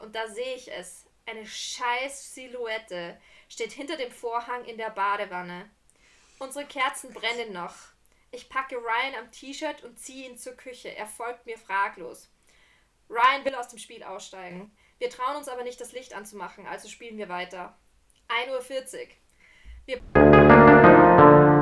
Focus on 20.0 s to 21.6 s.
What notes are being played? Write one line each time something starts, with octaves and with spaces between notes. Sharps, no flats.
D2 G#4
G#4
A#3 D4
D4
F3 D#4
D3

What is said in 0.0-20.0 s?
und da sehe ich es. Eine scheiß Silhouette steht hinter dem Vorhang in der Badewanne. Unsere Kerzen brennen noch. Ich packe Ryan am T-Shirt und ziehe ihn zur Küche. Er folgt mir fraglos. Ryan will aus dem Spiel aussteigen. Wir trauen uns aber nicht, das Licht anzumachen, also spielen wir weiter. 1.40 Uhr. Wir